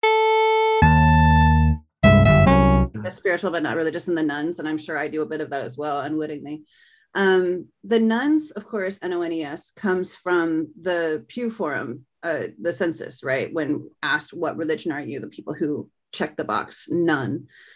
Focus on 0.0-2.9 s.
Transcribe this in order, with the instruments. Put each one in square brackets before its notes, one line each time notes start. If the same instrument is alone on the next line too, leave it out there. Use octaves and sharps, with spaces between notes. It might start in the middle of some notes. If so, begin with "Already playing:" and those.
[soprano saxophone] A4
[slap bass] D#2 [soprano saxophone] A5
[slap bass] C2 G2 G#3 [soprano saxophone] E5
[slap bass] G1 F#2 [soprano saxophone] E5
[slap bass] C2 F#3 [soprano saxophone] C#4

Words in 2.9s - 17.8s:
Yeah. The spiritual but not religious, and the nones, and I'm sure I do a bit of that as well, unwittingly. Um, the nones, of course, N-O-N-E-S, comes from the Pew Forum, uh, the census, right? When asked what religion are you, the people who check the box, none.